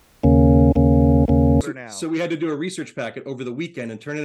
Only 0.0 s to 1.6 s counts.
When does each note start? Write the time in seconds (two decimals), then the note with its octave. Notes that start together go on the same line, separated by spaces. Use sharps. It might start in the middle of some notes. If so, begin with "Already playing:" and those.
0.23 D#2 C#3 A#3 C#4
0.75 D#2 C#3 A#3 C#4
1.28 D#2 C#3 A#3 C#4